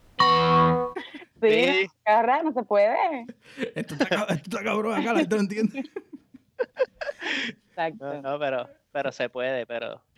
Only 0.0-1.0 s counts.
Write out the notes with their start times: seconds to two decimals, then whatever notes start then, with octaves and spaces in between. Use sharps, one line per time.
0.20 E2 B3 B5 C#6